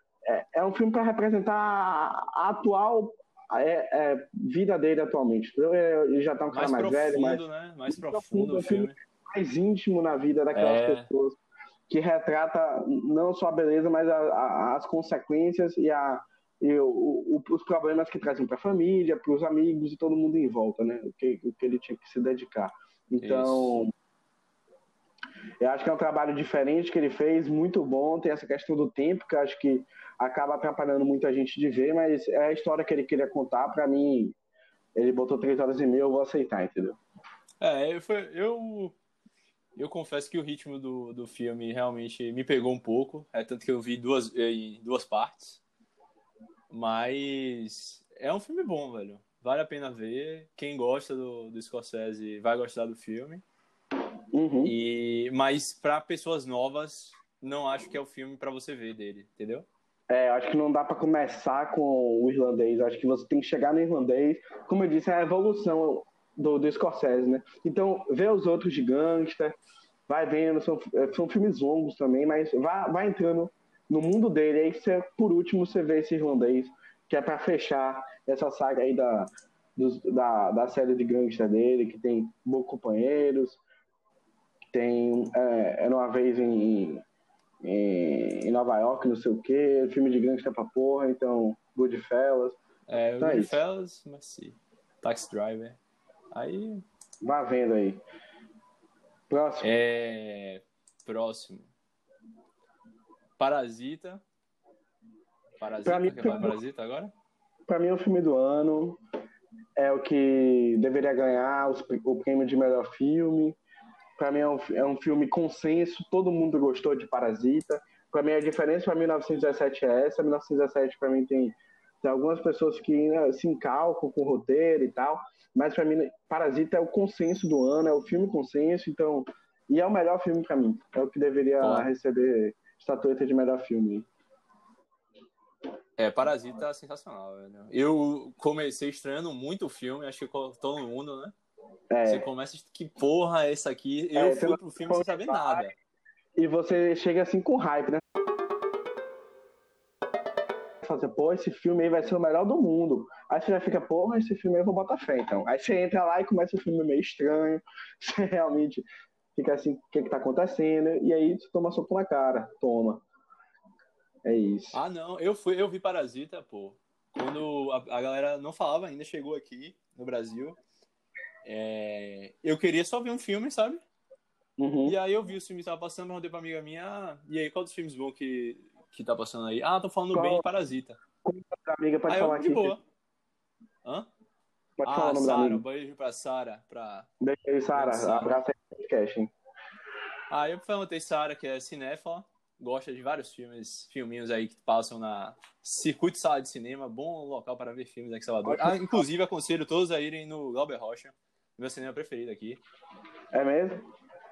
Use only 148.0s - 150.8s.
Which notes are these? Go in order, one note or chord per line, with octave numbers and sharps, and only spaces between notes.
G4 A4
F#4 G#4
F4 G4
F#4 G#4
G4 A4
G#4 A#4
A4 B4
A#4 C5
B4 C#5
D#5 F5
D5 E5
D5 E5
A4 B4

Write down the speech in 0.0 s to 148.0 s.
é, é, um filme para representar a, atual é, é, vida dele atualmente. Ele já tá um cara mais, mais profundo, velho, mais, né? mais profundo, profundo o filme. filme mais íntimo na vida daquelas é. pessoas, que retrata não só a beleza, mas a, a, as consequências e, a, e o, o, os problemas que trazem para a família, para os amigos e todo mundo em volta, né? O que, o que ele tinha que se dedicar. Então, Isso. eu acho que é um trabalho diferente que ele fez, muito bom. Tem essa questão do tempo, que eu acho que acaba atrapalhando muita gente de ver, mas é a história que ele queria contar. Para mim, ele botou três horas e meia, eu vou aceitar, entendeu? É, eu, foi, eu eu confesso que o ritmo do, do filme realmente me pegou um pouco, é tanto que eu vi duas, em duas partes. Mas é um filme bom, velho. Vale a pena ver. Quem gosta do, do Scorsese vai gostar do filme. Uhum. E mas para pessoas novas, não acho que é o filme para você ver dele, entendeu? É, acho que não dá para começar com o irlandês. Acho que você tem que chegar no irlandês. Como eu disse, é a evolução do, do Scorsese, né? Então, vê os outros de gangster, vai vendo, são, são filmes longos também, mas vai, vai entrando no mundo dele. Aí, você, por último, você vê esse irlandês, que é para fechar essa saga aí da, dos, da, da série de gangster dele, que tem Bons Companheiros, tem é, Era uma vez em, em, em, Nova York, não sei o quê, filme de gangster pra porra, então Goodfellas. É, então Goodfellas, é mas sim. Taxi Driver. Aí. Vá vendo aí. Próximo. É. Próximo. Parasita. Parasita, pra mim, Parasita agora? Pra mim é o filme do ano. É o que deveria ganhar os, o prêmio de melhor filme. Pra mim é um, é um filme consenso, todo mundo gostou de Parasita. Pra mim a diferença para 1917 é essa. 1917 para mim tem, tem algumas pessoas que né, se encalcam com o roteiro e tal. Mas para mim Parasita é o consenso do ano, é o filme consenso, então. E é o melhor filme para mim. É o que deveria ah. receber estatueta de melhor filme. É, Parasita é sensacional, velho. Eu comecei estranhando muito o filme, acho que todo mundo, né? É. Você começa, que porra é essa aqui? Eu é, fui pro filme sem saber nada. E você chega assim com hype, né?